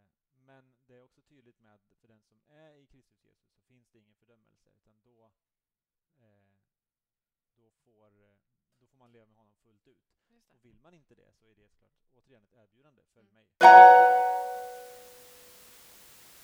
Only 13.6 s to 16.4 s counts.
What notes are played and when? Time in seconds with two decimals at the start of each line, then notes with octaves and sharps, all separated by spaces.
13.61 B4 C#5 F#5 A#5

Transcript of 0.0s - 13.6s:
Eh, men det är också tydligt med att för den som är i Kristus Jesus så finns det ingen fördömelse utan då, eh, då, får, eh, då får man leva med honom fullt ut. Just det. Och vill man inte det så är det såklart återigen ett erbjudande. Följ Mm. mig.